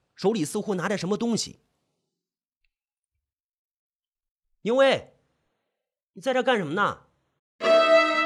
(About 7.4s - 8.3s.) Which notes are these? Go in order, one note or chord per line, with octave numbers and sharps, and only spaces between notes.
D#4 E5